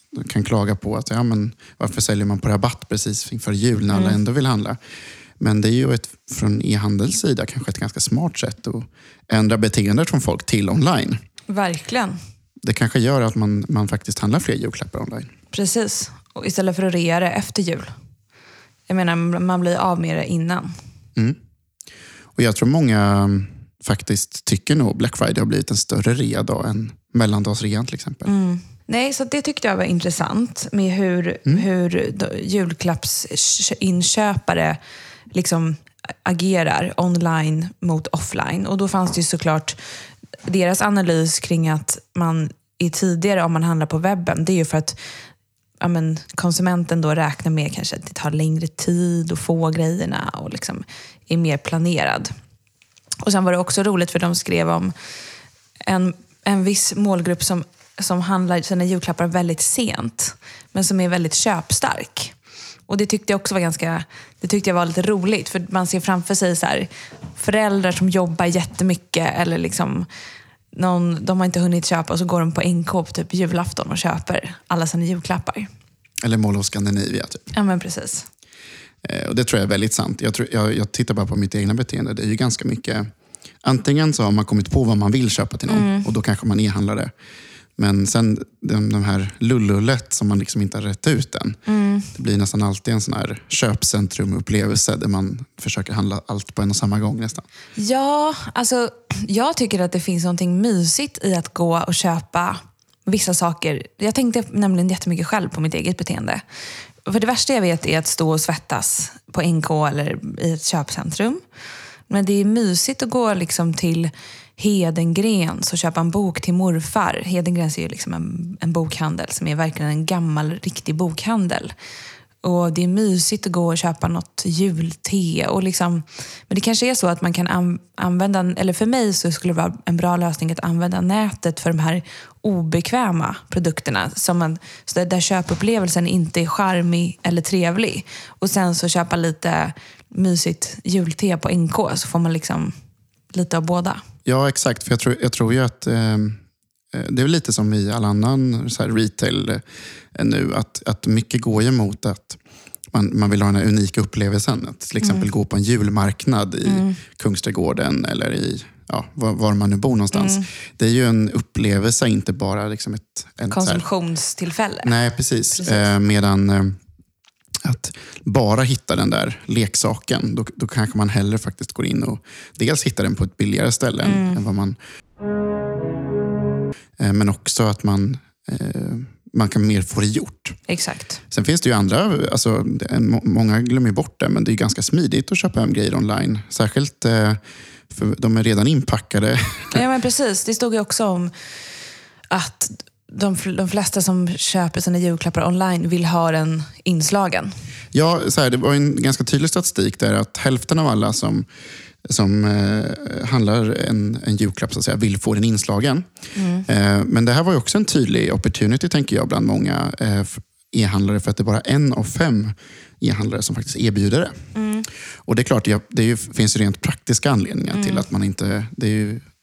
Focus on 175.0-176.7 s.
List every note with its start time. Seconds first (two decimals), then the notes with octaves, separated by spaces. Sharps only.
175.18 E2 C#3 G#3
175.77 E2 C#3 E3
176.06 G#3
176.36 F#2 C#3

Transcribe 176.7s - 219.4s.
Eh, men också att man, eh, man kan mer få det gjort. Exakt. Sen finns det ju andra, alltså, många glömmer bort det, men det är ganska smidigt att köpa hem grejer online. Särskilt eh, för de är redan inpackade. Ja, men precis. Det stod ju också om att de, de flesta som köper sina julklappar online vill ha den inslagen. Ja, så här, det var en ganska tydlig statistik där att hälften av alla som, som eh, handlar en, en julklapp så att säga, vill få den inslagen. Eh, men det här var också en tydlig opportunity, tänker jag, bland många eh, e-handlare. För att det är bara en av fem e-handlare som faktiskt erbjuder det. Och det är klart, det, det är ju, finns ju rent praktiska anledningar till att man inte... Det, ju,